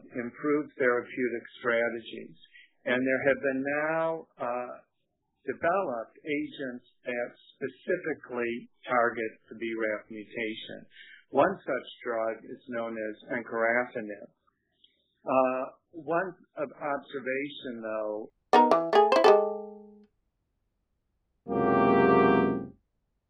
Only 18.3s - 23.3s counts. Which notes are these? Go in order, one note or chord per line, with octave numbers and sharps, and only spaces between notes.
B3 D#4 A#4
E3
A3 G#4
E4 C5
G#3 G4 A4
F#1 C#2 C3 F#3 A#3 G4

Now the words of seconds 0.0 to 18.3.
improved therapeutic strategies. And there have been now uh, developed agents that specifically target the BRAF mutation. One such drug is known as encorafenib. Uh, one observation, though,